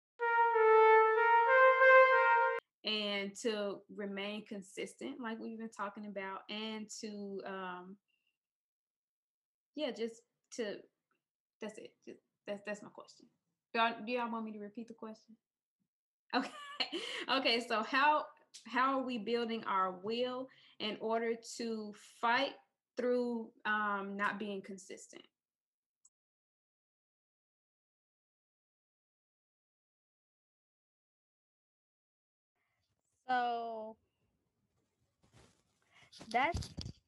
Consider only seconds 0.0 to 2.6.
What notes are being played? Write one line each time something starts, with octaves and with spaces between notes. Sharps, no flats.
A#4
A4
A#4
C5
C5
A#4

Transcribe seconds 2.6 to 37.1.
and to remain consistent, like we've been talking about, and to um, yeah, just to that's it. Just, that's that's my question. Do y'all, do y'all want me to repeat the question? Okay. okay. So how how are we building our will in order to fight through um, not being consistent? So that's